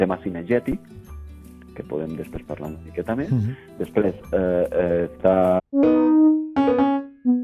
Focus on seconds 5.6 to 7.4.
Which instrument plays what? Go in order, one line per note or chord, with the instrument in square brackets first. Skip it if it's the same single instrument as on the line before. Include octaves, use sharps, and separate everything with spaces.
[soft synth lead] C#4
[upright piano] B3 [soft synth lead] D#4
[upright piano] C#4
B3
C#4
[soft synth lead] B3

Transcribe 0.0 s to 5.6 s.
tema cinegètic, que podem després parlar una miqueta més. Uh -huh. Després eh, eh, està